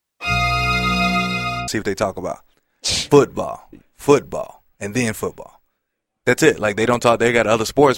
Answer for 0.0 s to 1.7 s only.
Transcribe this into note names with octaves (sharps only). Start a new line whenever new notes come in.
B1 F5 D#6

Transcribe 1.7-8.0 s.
see what they talk about: football, football, and then football. That's it. Like they don't talk. They got other sports,